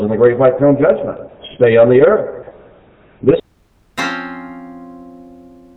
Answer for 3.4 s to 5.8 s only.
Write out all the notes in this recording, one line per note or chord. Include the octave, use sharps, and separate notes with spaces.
F3 C4 C#4 F4 C5